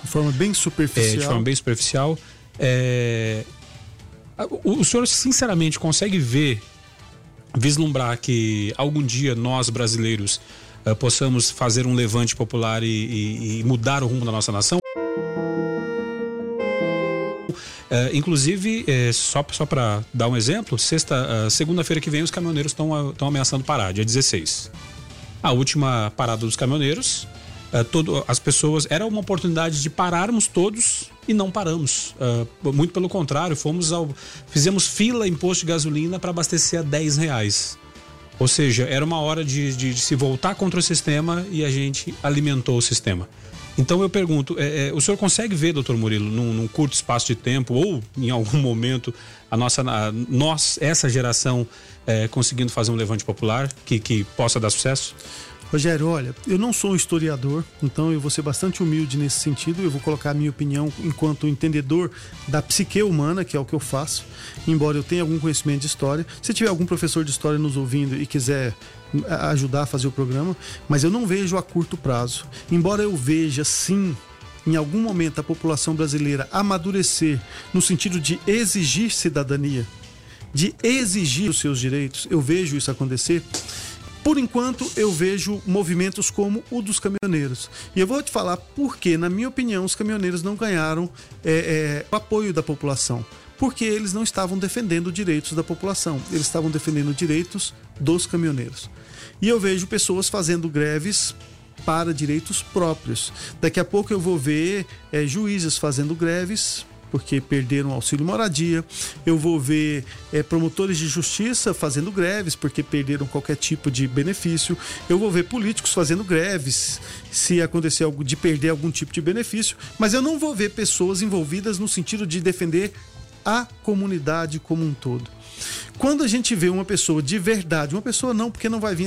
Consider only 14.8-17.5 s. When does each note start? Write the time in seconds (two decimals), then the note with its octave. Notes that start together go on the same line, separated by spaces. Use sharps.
14.84 C5
14.95 E4 A#4
15.16 E3
15.36 E3
15.57 E3
15.77 A#3
15.98 A#3
16.19 A#3
16.39 A#3
16.59 G#3 C5
16.80 E3
17.01 G4
17.21 G#3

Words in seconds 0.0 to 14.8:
De forma bem superficial. É, de forma bem superficial. É, o, o senhor sinceramente consegue ver, vislumbrar que algum dia nós brasileiros uh, possamos fazer um levante popular e, e, e, mudar o rumo da nossa nação?